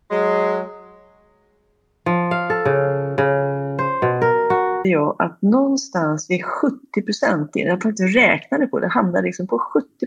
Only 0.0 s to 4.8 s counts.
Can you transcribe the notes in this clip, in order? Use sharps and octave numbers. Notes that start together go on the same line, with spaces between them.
F#3 G#3
F3
F5
A4
C#3
C#3
C5
B2
A#4
F#4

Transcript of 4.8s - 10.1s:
jag att någonstans vid 70 procent, jag faktiskt räknade på det, hamnade liksom på 70